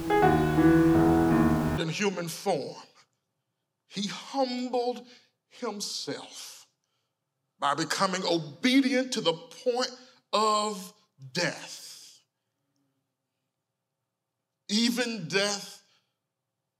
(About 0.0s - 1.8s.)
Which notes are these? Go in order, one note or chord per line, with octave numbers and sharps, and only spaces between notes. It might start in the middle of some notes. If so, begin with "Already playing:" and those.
Already playing: E3
G#4
D#2 F#4
E3
E1
D#2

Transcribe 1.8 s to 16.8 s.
in human form. He humbled himself by becoming obedient to the point of death even death